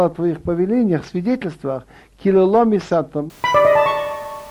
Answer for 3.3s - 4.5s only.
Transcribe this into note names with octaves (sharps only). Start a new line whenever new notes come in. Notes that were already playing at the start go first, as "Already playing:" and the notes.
B5
D5
D#5
A5
C#6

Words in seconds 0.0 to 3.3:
о твоих повелениях, свидетельствах, килолом и сатом,